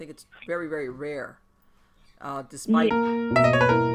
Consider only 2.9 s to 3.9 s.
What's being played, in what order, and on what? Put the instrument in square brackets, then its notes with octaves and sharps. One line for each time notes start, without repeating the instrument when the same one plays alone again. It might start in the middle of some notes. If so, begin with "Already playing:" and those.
[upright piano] A#3 [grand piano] A#4
[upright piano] B2
[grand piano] E5
D#5
C#5
B4
[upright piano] E4 [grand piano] A#4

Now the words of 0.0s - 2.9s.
think it's very very rare uh despite